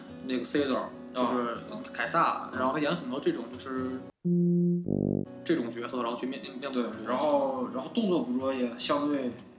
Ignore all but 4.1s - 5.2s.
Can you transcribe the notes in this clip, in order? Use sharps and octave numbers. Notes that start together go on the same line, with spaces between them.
F3
G1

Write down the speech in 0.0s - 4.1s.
那个 Caesar，就是凯撒，然后他演了很多这种就是